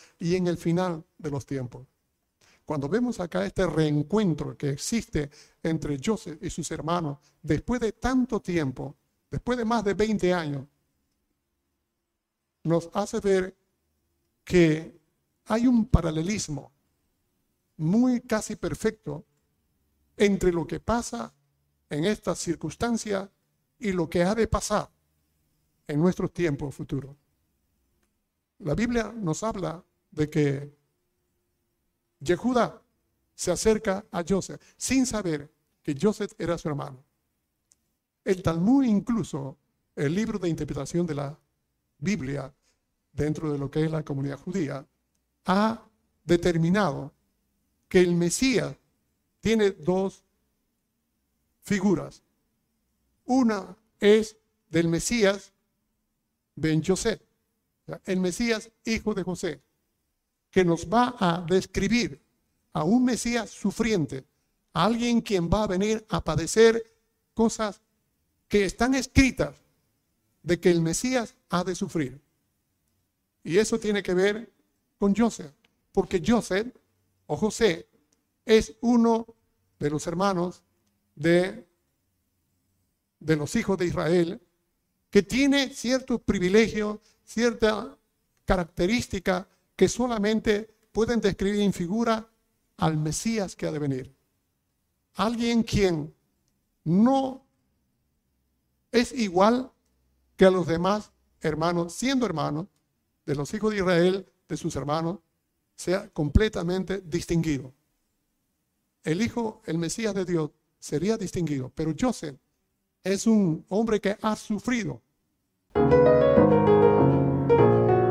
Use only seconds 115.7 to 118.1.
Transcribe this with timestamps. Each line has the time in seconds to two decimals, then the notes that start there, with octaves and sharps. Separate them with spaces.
115.75 D#2 G#4
115.78 C#3
115.91 B4
116.06 D#5
116.21 C#5
116.36 G#1 G#2 D#3 B4
116.51 A#4
116.67 G#4
116.82 A#4
116.97 F#1 F2 C#3
117.50 A#4
117.58 A#1 A#2 G#4
117.89 F#4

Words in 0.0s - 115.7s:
y en el final de los tiempos. Cuando vemos acá este reencuentro que existe entre Joseph y sus hermanos, después de tanto tiempo, después de más de 20 años, nos hace ver que hay un paralelismo muy casi perfecto entre lo que pasa en esta circunstancia y lo que ha de pasar en nuestros tiempos futuros. La Biblia nos habla de que Yehuda se acerca a Joseph sin saber que Joseph era su hermano. El Talmud incluso, el libro de interpretación de la Biblia dentro de lo que es la comunidad judía, ha determinado que el Mesías tiene dos figuras. Una es del Mesías Ben José, el Mesías hijo de José, que nos va a describir a un Mesías sufriente, a alguien quien va a venir a padecer cosas que están escritas de que el Mesías ha de sufrir. Y eso tiene que ver con Joseph, porque Joseph o José es uno de los hermanos de, de los hijos de Israel que tiene ciertos privilegios, cierta característica que solamente pueden describir en figura al Mesías que ha de venir. Alguien quien no es igual que a los demás hermanos, siendo hermanos de los hijos de Israel, de sus hermanos, sea completamente distinguido. El hijo, el Mesías de Dios, sería distinguido, pero Joseph es un hombre que ha sufrido,